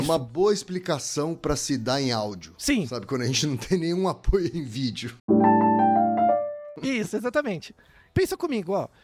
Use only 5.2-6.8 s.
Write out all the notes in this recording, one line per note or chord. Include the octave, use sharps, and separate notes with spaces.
A2 G3 D4
G5
A5
A5
G5
F5
F5
D5